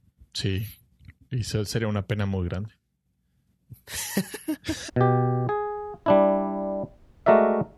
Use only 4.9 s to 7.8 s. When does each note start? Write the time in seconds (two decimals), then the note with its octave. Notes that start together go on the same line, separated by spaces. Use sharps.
4.96 B2 G4
5.49 G#4
6.06 G3 D4 E4
7.26 G#3 A3 F#4 A#4 D5 E5